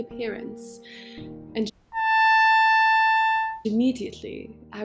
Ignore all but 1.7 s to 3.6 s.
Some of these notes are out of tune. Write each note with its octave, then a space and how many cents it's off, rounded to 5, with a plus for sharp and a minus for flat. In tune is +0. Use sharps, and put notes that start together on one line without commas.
A5 +10